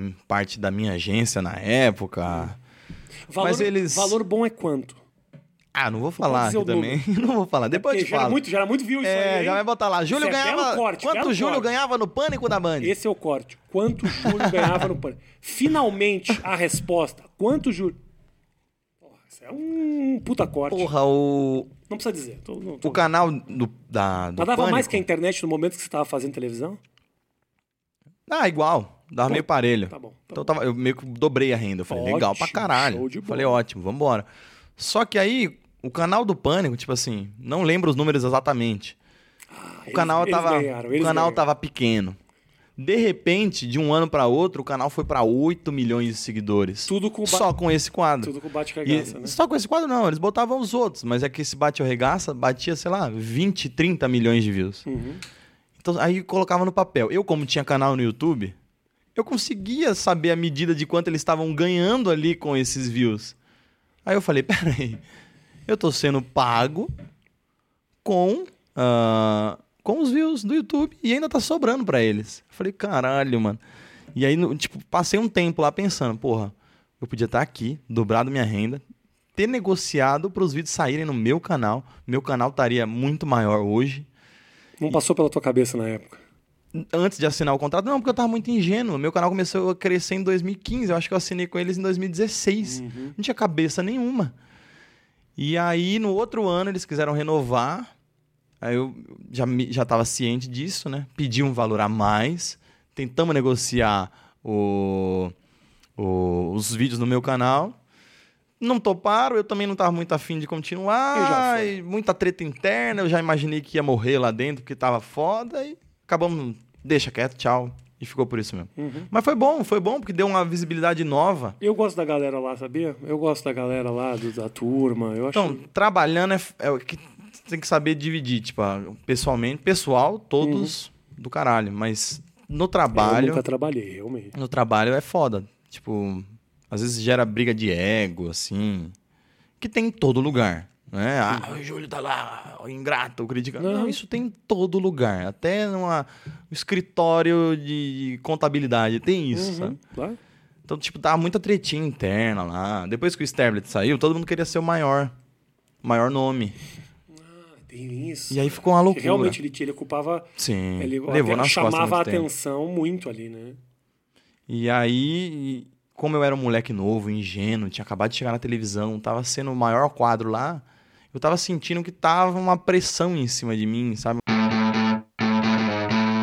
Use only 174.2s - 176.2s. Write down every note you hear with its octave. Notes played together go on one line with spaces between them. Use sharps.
A2
A2
A2
A2
A2
A2
G#2
A2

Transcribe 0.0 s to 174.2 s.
parte da minha agência na época. Valor, mas eles- valor bom é quanto? Ah, não vou falar aqui também. Não vou falar. Depois eu Porque te falo. muito, gera muito view isso aí, É, já vai botar lá. Júlio Isso é ganhava. belo corte, Quanto o Júlio corte. ganhava no pânico da Band? Esse é o corte. Quanto Júlio ganhava no Pânico? Finalmente, a resposta. Quanto Júlio... Porra, isso é um puta corte. Porra, o. Não precisa dizer. Tô, não, tô... O canal do, da, do Mas dava Pânico- mais que a internet no momento que você estava fazendo televisão? Ah, igual. Dava meio parelho. Tá bom, tá então eu tava- eu meio que dobrei a renda. Eu falei, legal pra Ótimo, caralho. Falei, ótimo, vambora. Só que aí, o canal do Pânico, tipo assim, não lembro os números exatamente. Ah, O eles- canal eles tava. ganharam, o eles canal ganharam. tava pequeno. De repente, de um ano pra outro, o canal foi pra 8 milhões de seguidores. Tudo com Só com esse quadro. Tudo com bate E- regaça, né? Só com esse quadro não, eles botavam os outros, mas é que esse bate regaça batia, sei lá, 20, 30 milhões de views. Uhum. Então aí colocava no papel. Eu, como tinha canal no YouTube, eu conseguia saber a medida de quanto eles estavam ganhando ali com esses views. Aí eu falei, peraí, eu tô sendo pago com, uh, com os views do YouTube e ainda tá sobrando para eles. Eu falei, caralho, mano. E aí, tipo, passei um tempo lá pensando, porra, eu podia estar tá aqui, dobrado minha renda, ter negociado para os vídeos saírem no meu canal. Meu canal estaria muito maior hoje. Não passou pela tua cabeça na época? Antes de assinar o contrato, não, porque eu tava muito ingênuo. Meu canal começou a crescer em 2015. Eu acho que eu assinei com eles em 2016. Uhum. Não tinha cabeça nenhuma. E aí, no outro ano, eles quiseram renovar. Aí eu já, já tava ciente disso, né? Pedi um valor a mais. Tentamos negociar o, o, os vídeos no meu canal. Não toparam, eu também não estava muito afim de continuar. muita treta interna, eu já imaginei que ia morrer lá dentro, porque estava foda. E acabamos, deixa quieto, tchau. E ficou por isso mesmo. Uhum. Mas foi bom, foi bom, porque deu uma visibilidade nova. Eu gosto da galera lá, sabia? Eu gosto da galera lá, do, da turma. Eu então, acho... trabalhando é, é o que tem que saber dividir, tipo, pessoalmente, pessoal, todos uhum. do caralho. Mas no trabalho. Eu nunca trabalhei, realmente. No trabalho é foda. Tipo, às vezes gera briga de ego, assim. Que tem em todo lugar. Né? Ah, o Júlio tá lá, o ingrato, criticando. Não. não, isso tem em todo lugar. Até numa escritório de contabilidade tem isso, uhum, sabe? Claro. Então, tipo, tava muita tretinha interna lá. Depois que o Sterblit saiu, todo mundo queria ser o maior. Maior nome. Ah, tem isso. E aí ficou uma loucura. Realmente ele, ele ocupava. Sim. Ele levou nas chamava a atenção tempo. muito ali, né? E aí como eu era um moleque novo, ingênuo, tinha acabado de chegar na televisão, tava sendo o maior quadro lá, eu tava sentindo que tava uma pressão em cima de mim, sabe?